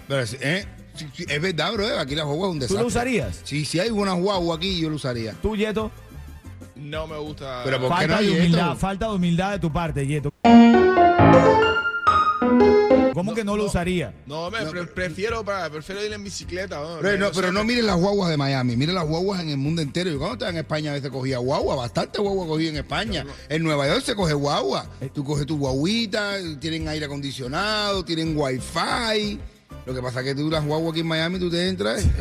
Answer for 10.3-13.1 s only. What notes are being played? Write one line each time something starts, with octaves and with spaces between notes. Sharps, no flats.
A#3
F#4
F4
A1
C5
A4
F6
D#6
B3
G#4
C4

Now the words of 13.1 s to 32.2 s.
¿Cómo que no lo usaría? No, me No, pre- pero- prefiero, para, prefiero ir en bicicleta. ¿no? Bro, no, sé, pero no miren las guaguas de Miami, miren las guaguas en el mundo entero. Yo cuando estaba en España a veces cogía guagua, bastante guagua cogía en España. En Nueva York se coge guagua. Tú coges tu guaguita, tienen aire acondicionado, tienen wifi. Lo que pasa es que tú las guaguas aquí en Miami, tú te entras, te,